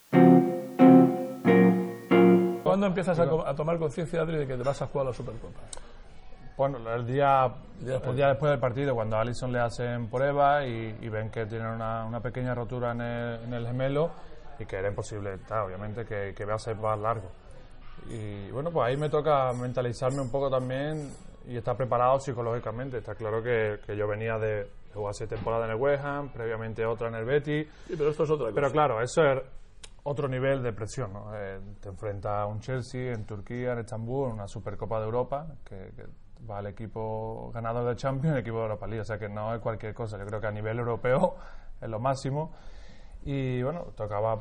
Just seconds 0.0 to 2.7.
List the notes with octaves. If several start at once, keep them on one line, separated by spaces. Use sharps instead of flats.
C#2 C3 F3 C4 F#4
C#2 C3 F3 C4 F#4
A#2 F#3 C#4 F4 A#4
A#2 F#3 C#4 F4 A#4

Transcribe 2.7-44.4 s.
cuándo empiezas a, tomar conciencia, Adri, de que te vas a jugar la Supercopa? Bueno, el día, El día después. el día después del partido, cuando a Alisson le hacen prueba y, y ven que tiene una, una pequeña rotura en el, en el gemelo y que era imposible, claro, obviamente, que, que va a ser más largo. Y bueno, pues ahí me toca mentalizarme un poco también y estar preparado psicológicamente. Está claro que, que yo venía de, jugar seis temporadas en el West Ham, previamente otra en el Betis. Sí, pero esto es otra cosa. Pero claro, eso es otro nivel de presión. ¿no? Eh, te enfrenta a un Chelsea en Turquía, en Estambul, en una Supercopa de Europa, que, que va el equipo ganador de Champions y el equipo de Europa League. O sea que no es cualquier cosa. Yo creo que a nivel europeo es lo máximo. Y bueno, tocaba